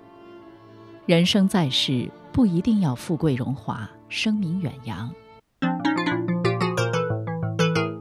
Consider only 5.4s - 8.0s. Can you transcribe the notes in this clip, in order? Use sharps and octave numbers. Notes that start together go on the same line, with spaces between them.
F3 C4 D4
A#2
C#4 D#4
F3 F4
D4 E4
A#2
F3
A#2 F4 G4
F3 F#4 G#4
A#2 A#4 C5
E3 A4 B4
A2
E3
A2
E3 A4 B4
A2 G#4 A#4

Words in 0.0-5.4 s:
人生在世，不一定要富贵荣华、声名远扬，